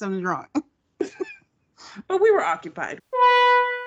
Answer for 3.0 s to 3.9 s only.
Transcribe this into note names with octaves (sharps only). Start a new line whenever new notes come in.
B4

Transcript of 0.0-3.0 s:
Something's wrong. but we were occupied.